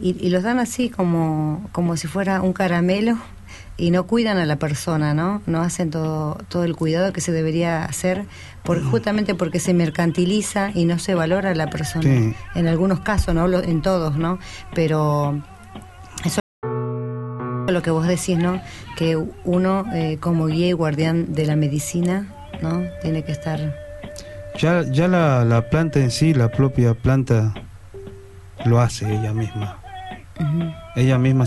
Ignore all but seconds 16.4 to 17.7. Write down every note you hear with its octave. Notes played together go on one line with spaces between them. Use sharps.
B2 A4
B2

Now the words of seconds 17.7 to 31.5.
es lo que vos decís, ¿no? Que uno eh, como guía y guardián de la medicina, ¿no? Tiene que estar... Ya, ya la, la planta en sí, la propia planta, lo hace ella misma. Ujú, Ella misma